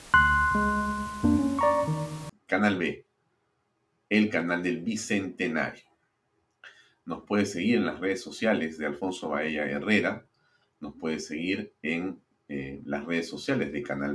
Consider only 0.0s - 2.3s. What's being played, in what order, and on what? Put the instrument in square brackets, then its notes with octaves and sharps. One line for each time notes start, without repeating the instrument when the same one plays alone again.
[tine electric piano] D2 [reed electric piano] C6 F#6
[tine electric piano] C#2 G#3
F2 A#3 D4
C#4
D5 A#5 C#6
D#3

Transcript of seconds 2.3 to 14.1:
Canal B, el canal del Bicentenario. Nos puede seguir en las redes sociales de Alfonso Baella Herrera. Nos puede seguir en eh, las redes sociales de Canal